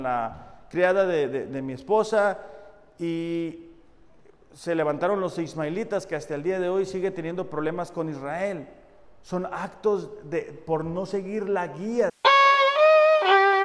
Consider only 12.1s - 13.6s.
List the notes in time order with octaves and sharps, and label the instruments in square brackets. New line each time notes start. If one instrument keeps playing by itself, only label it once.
[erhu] C#5
D#5
G4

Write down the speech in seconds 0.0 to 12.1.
la criada de, mi esposa y se levantaron los ismaelitas que hasta el día de hoy sigue teniendo problemas con Israel. Son actos de, por no seguir la guía